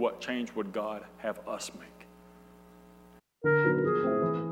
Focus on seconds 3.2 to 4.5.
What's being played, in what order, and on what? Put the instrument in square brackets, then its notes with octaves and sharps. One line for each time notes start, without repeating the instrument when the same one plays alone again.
[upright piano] D3 [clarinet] A#4
[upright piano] F#3 B3 D#4
[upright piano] F3 [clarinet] G#4
[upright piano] A3 C4 E4
E3